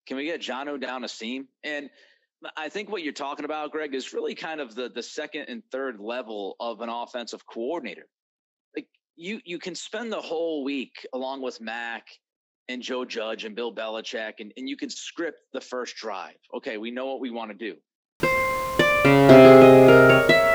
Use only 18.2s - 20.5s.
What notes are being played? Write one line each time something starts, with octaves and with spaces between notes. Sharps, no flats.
C5
D5
C#3
C3
G#4
D#5
A#4
C#5
E5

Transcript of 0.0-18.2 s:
Can we get Jonnu down a seam? And I think what you're talking about, Greg, is really kind of the the second and third level of an offensive coordinator. Like you you can spend the whole week along with Mac and Joe Judge and Bill Belichick, and, and you can script the first drive. Okay, we know what we want to do.